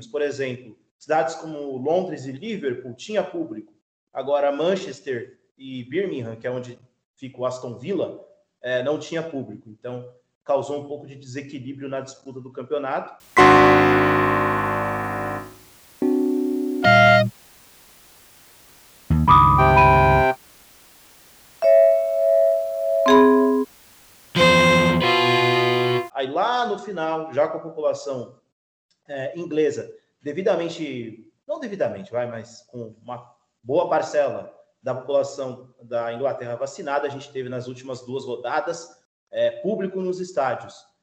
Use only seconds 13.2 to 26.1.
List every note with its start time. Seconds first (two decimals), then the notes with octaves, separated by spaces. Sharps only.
13.37 G#1 D4 F#4 C6 B6
16.02 C4 D4 F#4
16.85 A#2 G3 D#5 F5
19.10 D#2
19.28 C#2 G2 D#3 B5 D6 D#6
19.58 C3 G5
19.76 B5 D#7
21.62 C#5 E5
23.06 C4 G#4 B5
24.36 E2 F3 C5
25.02 F4 F#4 B4